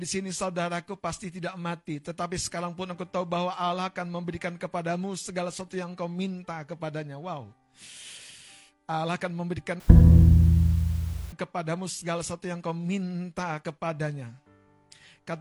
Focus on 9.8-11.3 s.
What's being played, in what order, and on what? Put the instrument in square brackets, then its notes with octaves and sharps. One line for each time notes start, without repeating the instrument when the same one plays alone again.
[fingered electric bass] A#1 E2